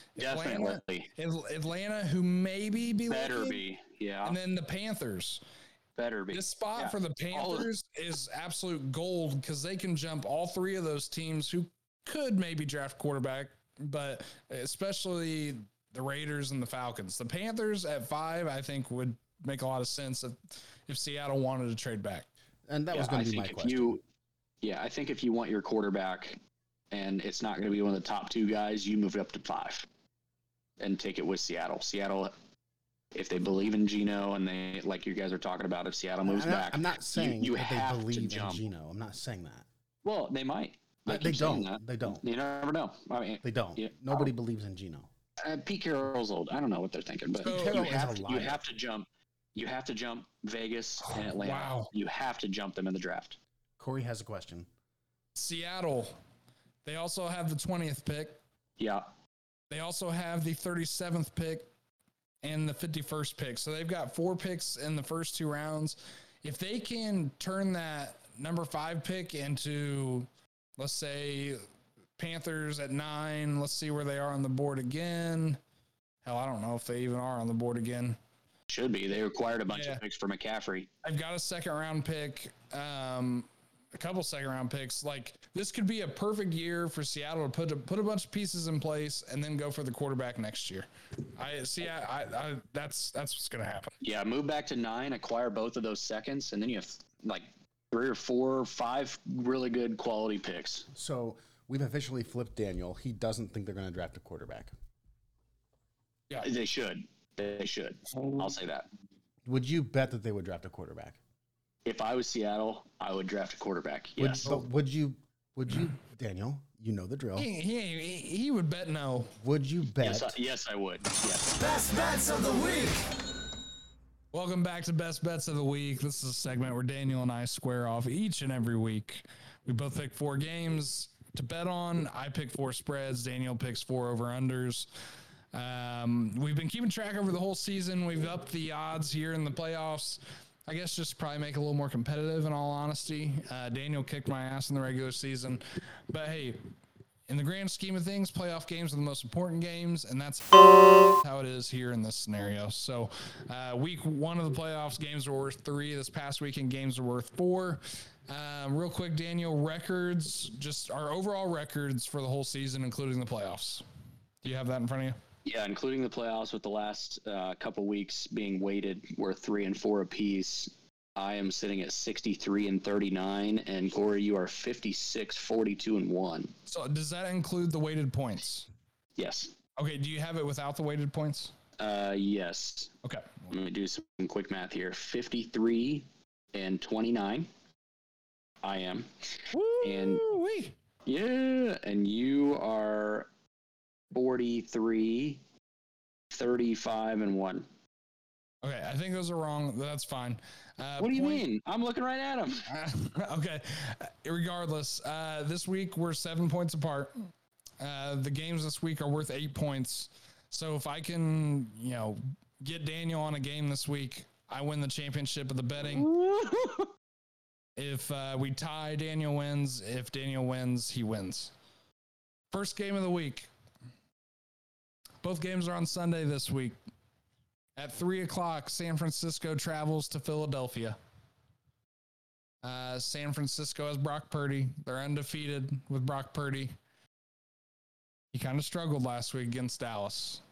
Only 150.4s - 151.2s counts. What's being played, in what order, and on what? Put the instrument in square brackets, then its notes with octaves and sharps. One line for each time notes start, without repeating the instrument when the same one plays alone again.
[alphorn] F#3 [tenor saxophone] G3 [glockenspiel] C6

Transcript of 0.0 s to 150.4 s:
Atlanta, Definitely Atl- Atlanta, who maybe be better looking. be, yeah, And then the Panthers. better be. This spot Yeah. for the All of- Panthers is absolute gold because they can jump all three of those teams who could maybe draft quarterback, but especially the Raiders and the Falcons. The Panthers at five, I think, would make a lot of sense if, if Seattle wanted to trade back. and that was going to be my question. you, yeah, I think if you want your quarterback, and it's not going to be one of the top two guys, you move it up to five, and take it with Seattle. Seattle, if they believe in Geno and they like you guys are talking about, if Seattle moves I'm not, back, I'm not saying you that have they to believe in jump. Geno. I'm not saying that. Well, they might. They- they don't. that. They don't. You never know. I mean, They don't. Nobody believes in Geno. uh, Pete Carroll's old. I don't know what they're thinking, but Pete you have to, you have to jump. You have to jump Vegas and Oh, Atlanta. wow. You have to jump them in the draft. Corey has a question. Seattle, they also have the 20th pick. Yeah, They also have the 37th pick and the 51st pick. So they've got four picks in the first two rounds. If they can turn that number five pick into, let's say, Panthers at nine, let's see where they are on the board again. Hell, I don't know if they even are on the board again. should be. They required a bunch Yeah. of picks for McCaffrey. I've got a second round pick, um, a couple second round picks. Like this could be a perfect year for Seattle to put a, put a bunch of pieces in place and then go for the quarterback next year. I see. I, I, I that's that's what's gonna happen. Yeah, move back to nine, acquire both of those seconds, and then you have like three or four, or five really good quality picks. So we've officially flipped Daniel. He doesn't think they're going to draft a quarterback. Yeah. They should. They should. I'll say that. Would you bet that they would draft a quarterback? If I was Seattle, I would draft a quarterback. Yes. Would, but would you? Would you, Daniel? You know the drill. He, he, he would bet no. Would you bet? Yes, I, yes, I would. Yes. Best bets of the week. Welcome back to Best Bets of the Week. This is a segment where Daniel and I square off each and every week. We both pick four games to bet on. I pick four spreads. Daniel picks four over unders. Um, we've been keeping track over the whole season. We've upped the odds here in the playoffs. I guess just probably make a little more competitive in all honesty. Uh, Daniel kicked my ass in the regular season. But hey, in the grand scheme of things, playoff games are the most important games, and that's